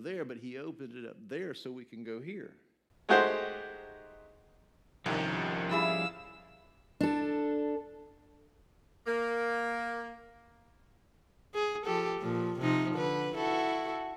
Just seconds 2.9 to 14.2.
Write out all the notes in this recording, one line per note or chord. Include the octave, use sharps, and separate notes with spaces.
G#3 A3 D#4 F#4 G4 C5
C2 C3 D#3 F3 C#4 G4
G3 E4 G#4 F5 E6
D4 A4
A#3
G#4
F3 G4 A4
A#2 F3
C3 F3 D#4
D3 B4
E4 F#4 A4